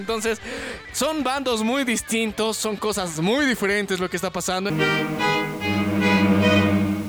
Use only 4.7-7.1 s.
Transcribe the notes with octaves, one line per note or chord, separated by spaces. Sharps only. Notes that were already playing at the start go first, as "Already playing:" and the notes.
Already playing: D#3 G#3 B3
G4 A#4
G#4 B4
G2 E3 G#3 D#4 G#4
G#4 B4
B4 D#5